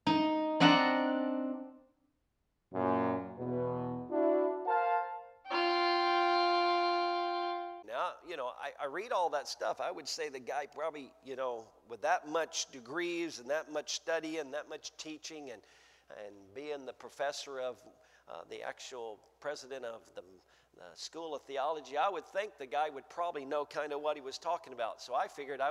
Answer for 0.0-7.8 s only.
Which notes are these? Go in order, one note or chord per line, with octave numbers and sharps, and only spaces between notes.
D#4
C4 D4 D#5 F#5 A5 A#5
F#2 A#2 A#3
E2 B2 B3
D4 E4 F#4
A#4 C5 F5 A5
F4 G5